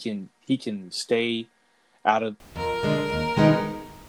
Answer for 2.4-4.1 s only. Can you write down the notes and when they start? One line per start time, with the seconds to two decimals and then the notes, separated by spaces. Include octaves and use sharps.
2.56 F2 A#4
2.83 D3 G#3 D4
3.10 D#2
3.37 D#3 G#3 B3 D#4